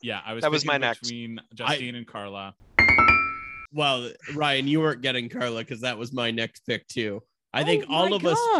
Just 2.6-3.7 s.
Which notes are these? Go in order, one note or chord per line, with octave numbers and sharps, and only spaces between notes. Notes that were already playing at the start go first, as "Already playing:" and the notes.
C7
C#7
E6
D7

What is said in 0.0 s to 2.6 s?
Yeah, I was That was picking my next. between Justine and Karla.